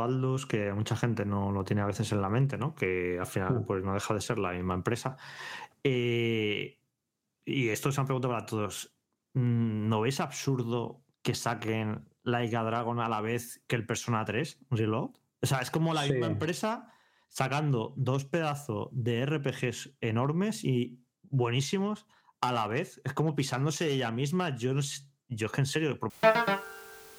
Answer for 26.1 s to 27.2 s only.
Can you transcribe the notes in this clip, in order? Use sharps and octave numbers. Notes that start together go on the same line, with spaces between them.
A3
A#3
G3